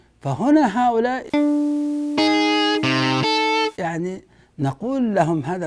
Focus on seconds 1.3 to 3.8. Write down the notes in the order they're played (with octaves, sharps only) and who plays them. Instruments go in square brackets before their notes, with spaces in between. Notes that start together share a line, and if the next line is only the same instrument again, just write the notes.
[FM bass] D4
[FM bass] D#4 [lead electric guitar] G#4
[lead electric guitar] C3
A4